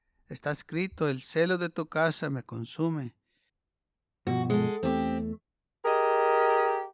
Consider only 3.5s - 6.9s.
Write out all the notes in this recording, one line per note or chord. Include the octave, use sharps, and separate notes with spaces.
G2 B2 F3 F#4
G#3 A4
E2 A3 C4 G4
G4 G#4 A#4 D#5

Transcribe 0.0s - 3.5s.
está escrito, el celo de tu casa me consume.